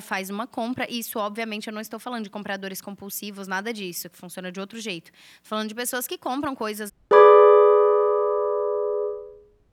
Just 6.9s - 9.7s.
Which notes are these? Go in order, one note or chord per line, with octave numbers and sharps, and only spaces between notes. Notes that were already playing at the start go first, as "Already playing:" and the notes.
G#4 B4 D5 B5 D6 G#6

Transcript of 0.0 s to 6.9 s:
faz uma compra, isso, obviamente, eu não estou falando de compradores compulsivos, nada disso, que funciona de outro jeito. Estou falando de pessoas que compram coisas